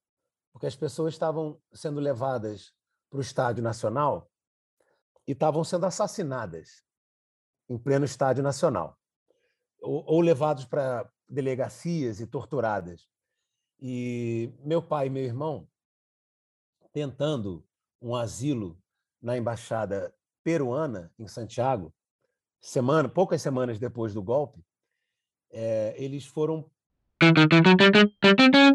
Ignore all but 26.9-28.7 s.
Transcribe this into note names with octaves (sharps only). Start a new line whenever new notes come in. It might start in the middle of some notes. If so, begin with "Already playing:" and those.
E3
D#3
E3
F#3
G3
G#3
G3
C4
C#4